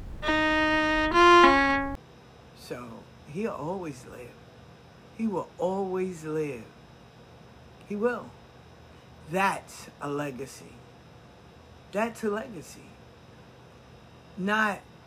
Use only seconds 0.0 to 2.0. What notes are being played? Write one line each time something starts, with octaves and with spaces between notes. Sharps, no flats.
D#4
F4
C#4